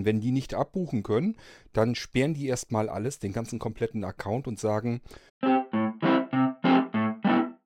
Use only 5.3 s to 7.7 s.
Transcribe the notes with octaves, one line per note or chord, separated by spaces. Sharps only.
C4 G4
A2
E3 G3 C4 E4
C3
F3 A3 C4 G4
A2
G3 B3 E4